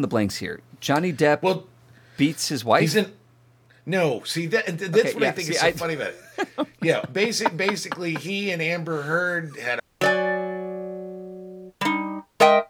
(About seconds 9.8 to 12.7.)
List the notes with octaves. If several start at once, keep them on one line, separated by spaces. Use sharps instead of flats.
F#3 D5 G#5
G3 D#4
G#3 A#4 D#5 E5 G5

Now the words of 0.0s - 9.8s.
the blanks here. Johnny Depp Well, beats his wife. he's in. No, see that that's Okay, what yeah, I think see, is so I- funny about it. yeah, basic, basically, he and Amber Heard had